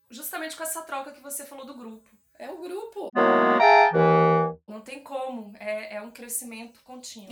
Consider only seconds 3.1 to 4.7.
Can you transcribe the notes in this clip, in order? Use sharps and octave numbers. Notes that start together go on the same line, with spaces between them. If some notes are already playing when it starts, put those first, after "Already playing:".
A2 D#3 F#3 G#3 A#3 B3
G#4 E5 F5 G5 A5 A#5
D#2 E3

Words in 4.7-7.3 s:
Não tem como. É, é um crescimento contínuo.